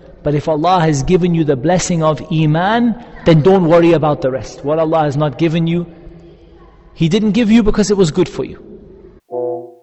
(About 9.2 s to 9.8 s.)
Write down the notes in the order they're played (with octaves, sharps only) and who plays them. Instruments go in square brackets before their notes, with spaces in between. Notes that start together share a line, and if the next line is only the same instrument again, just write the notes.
[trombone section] B2 B3 F4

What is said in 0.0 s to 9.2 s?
but if Allah has given you the blessing of Iman, then don't worry about the rest. What Allah has not given you, He didn't give you because it was good for you.